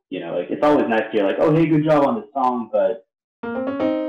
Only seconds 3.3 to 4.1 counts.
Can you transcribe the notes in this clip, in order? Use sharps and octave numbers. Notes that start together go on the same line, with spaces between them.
A#3
C4
C#4
C4 D#4